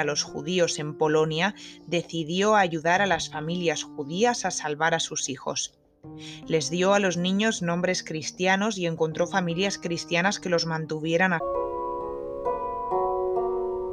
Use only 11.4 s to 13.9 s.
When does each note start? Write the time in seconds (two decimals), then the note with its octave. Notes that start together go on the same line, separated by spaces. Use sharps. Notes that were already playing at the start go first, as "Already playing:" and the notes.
Already playing: C#4 F4 C#5
11.54 G#3 B4
12.01 G#3
12.45 A#3 B4
12.91 F#3
13.36 A#3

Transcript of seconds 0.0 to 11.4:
los judíos en Polonia, decidió ayudar a las familias judías a salvar a sus hijos. Les dio a los niños nombres cristianos y encontró familias cristianas que los mantuvieran a